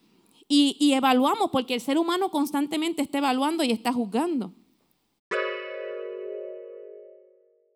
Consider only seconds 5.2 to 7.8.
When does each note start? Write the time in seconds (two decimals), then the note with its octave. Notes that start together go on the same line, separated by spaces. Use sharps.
5.31 F#4 G#4 A#4 C5 C#5 D#5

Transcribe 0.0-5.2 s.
Y, y evaluamos porque el ser humano constantemente está evaluando y está juzgando.